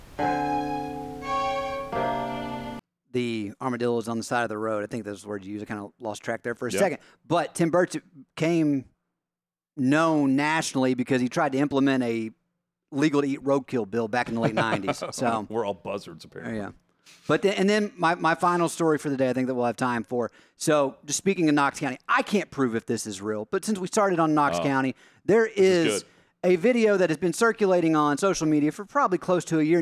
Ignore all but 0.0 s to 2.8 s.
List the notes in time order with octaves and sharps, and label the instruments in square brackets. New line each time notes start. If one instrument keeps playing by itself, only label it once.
[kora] D3 C4 [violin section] G#5
[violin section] C#5 G5
[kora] C3 A#3 [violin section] D4